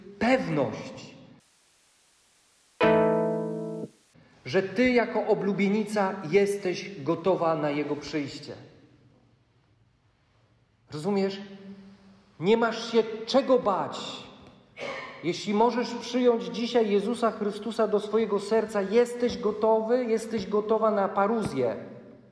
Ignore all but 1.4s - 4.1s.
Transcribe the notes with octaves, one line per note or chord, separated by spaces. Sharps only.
E3 A3 D#4 E4 A4 B4